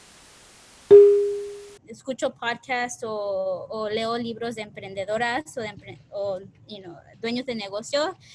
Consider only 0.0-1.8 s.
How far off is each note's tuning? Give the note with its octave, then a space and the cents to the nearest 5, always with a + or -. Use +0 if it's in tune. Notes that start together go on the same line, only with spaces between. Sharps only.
G#4 -35